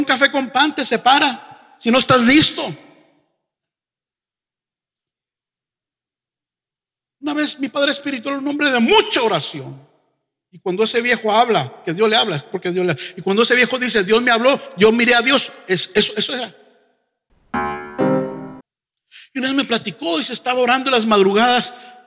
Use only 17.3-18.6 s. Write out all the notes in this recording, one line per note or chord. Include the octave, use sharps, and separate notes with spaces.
D2
C3 D#3 G3 C4